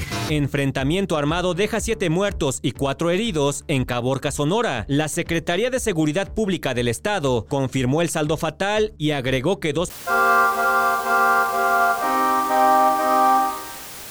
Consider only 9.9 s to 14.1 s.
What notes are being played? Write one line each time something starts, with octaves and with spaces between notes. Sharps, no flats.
A#3 G4 C5 F5
A#3 G4 C5 F5
A#3 G4 C5 F5
A#3 G4 C5 F5
C4 D#4 G4 D#5 G5
C4 D#4 G4 D#5 G5
C4 D#4 G4 D#5 G5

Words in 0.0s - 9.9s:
Enfrentamiento armado deja siete muertos y cuatro heridos en Caborca, Sonora. La Secretaría de Seguridad Pública del Estado confirmó el saldo fatal y agregó que dos